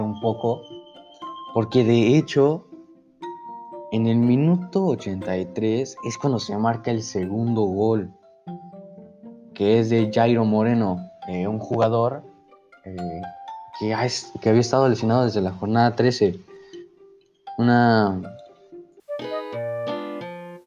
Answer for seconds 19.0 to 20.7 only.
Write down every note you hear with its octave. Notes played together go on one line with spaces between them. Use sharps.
D5
D#4 G#4 B4
D#5
A#2 D5
G#3 B3 D4 F4
F3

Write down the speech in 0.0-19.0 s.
un poco. Porque de hecho, en el minuto 83 es cuando se marca el segundo gol, que es de Jairo Moreno. Eh, un jugador eh, que, que, había estado lesionado desde la jornada 13. una...